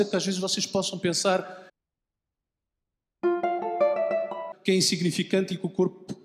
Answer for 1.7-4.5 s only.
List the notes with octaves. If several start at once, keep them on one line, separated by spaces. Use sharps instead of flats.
F4
F5
A4
D5
E5
E5
B5